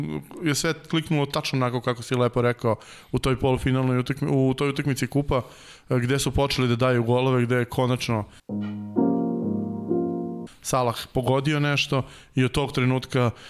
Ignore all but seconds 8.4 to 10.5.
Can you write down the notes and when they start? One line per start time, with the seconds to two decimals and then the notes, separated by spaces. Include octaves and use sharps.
8.49 G#2
8.96 F3 A#3 C#4 F4
9.42 G#2
9.88 F3 A#3 C#4 F4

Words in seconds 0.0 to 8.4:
je sve kliknulo tačno onako kako si lepo rekao u toj polufinalnoj utakmi, u toj utakmici kupa e, gde su počeli da daju golove, gde je konačno